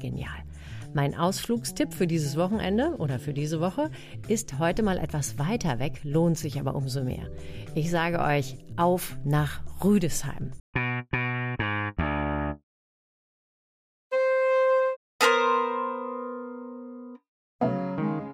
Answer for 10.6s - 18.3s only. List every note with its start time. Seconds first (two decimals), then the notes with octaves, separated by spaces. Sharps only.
10.75 B2
11.13 B2
11.59 G#2
11.98 D2
14.12 C5
15.21 B3 A4 A#4 C5
17.61 C2 C#3 F#3 A3 B3 F5
17.98 D#3 G#3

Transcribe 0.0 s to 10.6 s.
genial. Mein Ausflugstipp für dieses Wochenende oder für diese Woche ist heute mal etwas weiter weg, lohnt sich aber umso mehr. Ich sage euch, auf nach Rüdesheim.